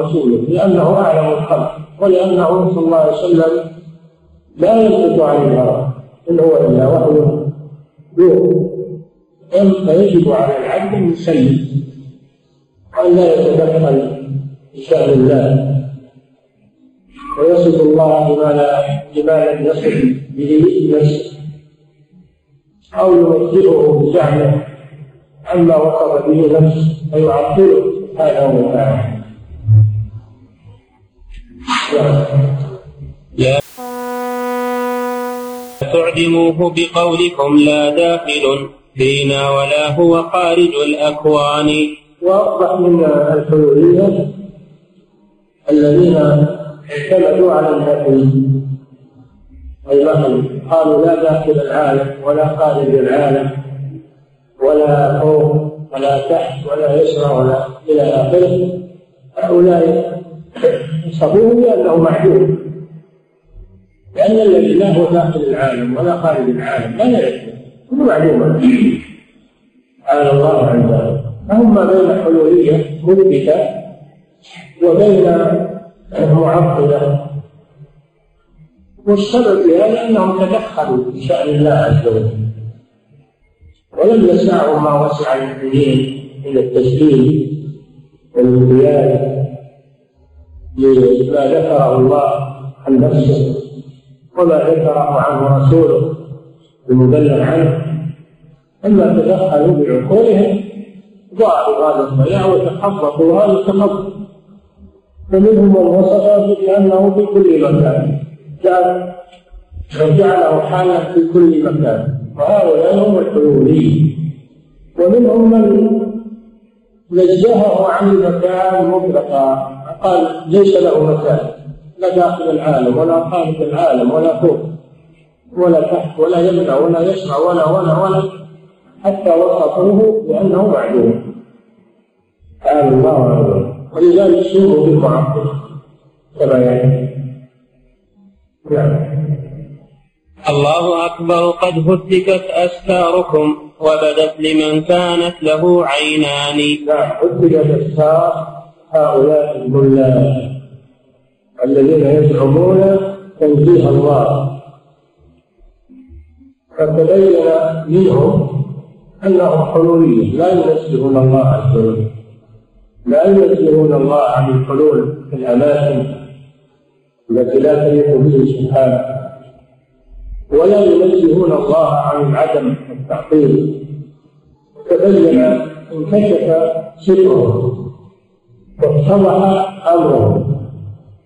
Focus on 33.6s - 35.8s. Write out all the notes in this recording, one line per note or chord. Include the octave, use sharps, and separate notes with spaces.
B3